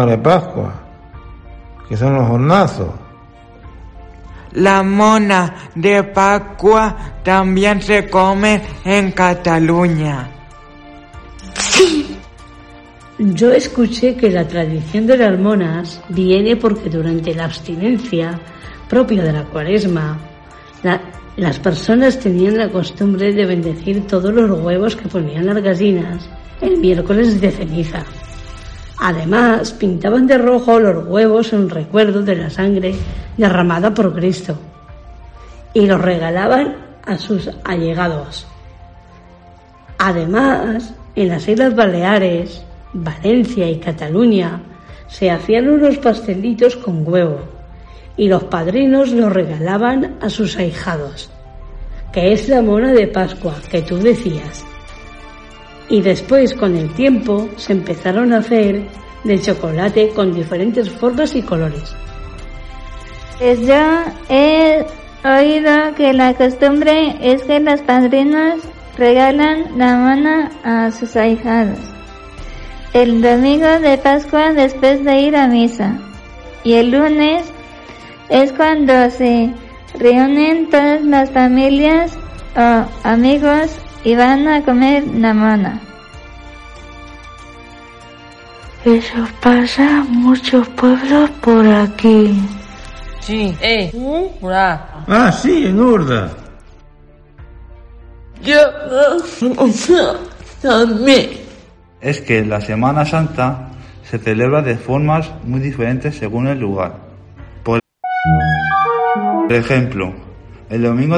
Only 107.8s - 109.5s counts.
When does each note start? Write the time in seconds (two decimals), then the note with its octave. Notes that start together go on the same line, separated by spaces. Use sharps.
108.04 F#5
108.25 D#2
108.40 G#6
108.54 G5
108.71 D6
108.85 A#4
108.98 F#5
109.15 G#3
109.32 E4